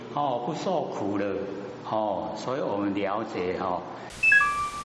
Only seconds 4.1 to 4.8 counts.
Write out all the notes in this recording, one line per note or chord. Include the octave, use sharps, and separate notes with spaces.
E7
G#6
D6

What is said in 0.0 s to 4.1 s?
哦，不受苦了哦，所以我们了解哦。